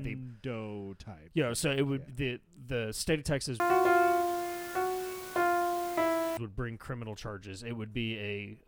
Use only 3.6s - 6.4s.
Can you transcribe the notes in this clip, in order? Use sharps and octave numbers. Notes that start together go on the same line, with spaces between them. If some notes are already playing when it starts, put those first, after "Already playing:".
Already playing: F4
F#4
F4
F#4
F4
E4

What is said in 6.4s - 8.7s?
would bring criminal charges. It would be a